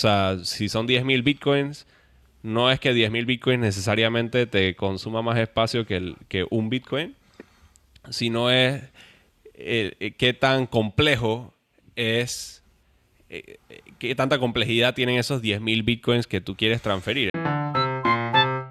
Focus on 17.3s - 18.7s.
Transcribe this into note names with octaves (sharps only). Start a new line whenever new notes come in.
E3
D3
C3 E6
A#2 C6
C3 A5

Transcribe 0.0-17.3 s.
sea, si son 10.000 bitcoins, no es que 10.000 bitcoins necesariamente te consuma más espacio que, el, que un bitcoin, sino es eh, qué tan complejo es, eh, qué tanta complejidad tienen esos 10.000 bitcoins que tú quieres transferir.